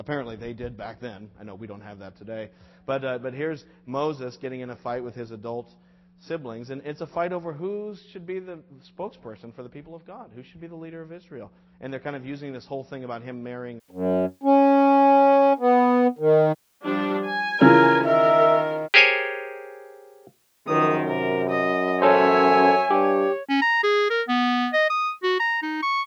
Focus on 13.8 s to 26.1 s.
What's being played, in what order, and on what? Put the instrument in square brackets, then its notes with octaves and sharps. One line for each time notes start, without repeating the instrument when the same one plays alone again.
[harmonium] F#2
C#4
B3
D#3
[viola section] F3 G3 D4
G#5
[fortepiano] C#3 E3 F3 [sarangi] A#4
[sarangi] D#3 [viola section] A#4 [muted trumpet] E5
[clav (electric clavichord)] G4 G#4 A#4 C5 C#5 G#5
[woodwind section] C#2 D#6 [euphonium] F#2 [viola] D#3 F3
[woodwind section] C3 [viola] A#4
[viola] D#5
[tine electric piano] C#4 A4 C5 [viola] C#5 E5 [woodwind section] G#5
[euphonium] G2 [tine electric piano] G4 [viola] C#5
[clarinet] C#4
A#5
G#4
A#4
B3
D#5
D#6
F#4
A#5
D#4
C#6